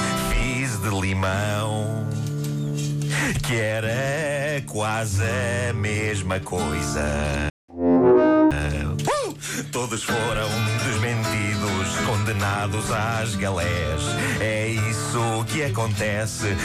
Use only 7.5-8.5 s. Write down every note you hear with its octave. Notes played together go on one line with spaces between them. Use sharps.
F2
B2
D#4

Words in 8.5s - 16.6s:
Uh! Todos foram desmentidos, condenados às galés. É isso que acontece